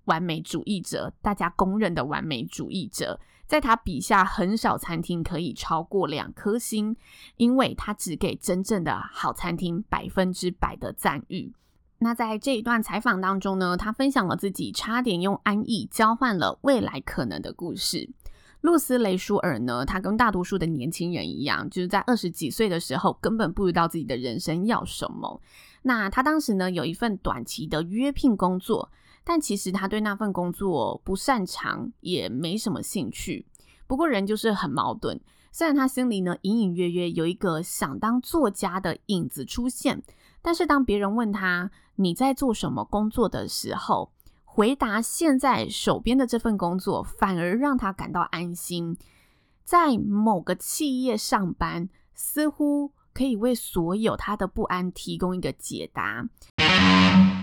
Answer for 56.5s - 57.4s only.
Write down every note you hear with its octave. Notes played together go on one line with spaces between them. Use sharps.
D#3
F#3
F#2